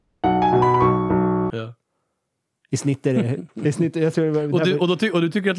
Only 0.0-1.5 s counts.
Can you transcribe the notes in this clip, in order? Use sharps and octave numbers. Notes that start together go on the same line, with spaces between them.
B1 F#5
G#5
B2
B5
B5
B1 C#6
B1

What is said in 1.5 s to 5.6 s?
Ja. I snitt är det... I snitt, jag tror det var, Och du, och, då ty, och du tycker att